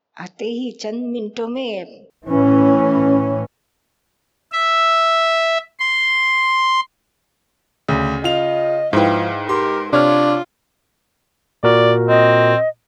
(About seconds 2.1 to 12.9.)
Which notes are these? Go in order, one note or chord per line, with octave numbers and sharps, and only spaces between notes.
A2 E3 C#4
E5
C6
D2 C#3
F4 D#5 F7
G#2 F3 E4 B4 F5 G5
G4 A#4 C6
C3 D4 F4 C#5 F6
A#2 F#4 A#4 D5
C4 D#5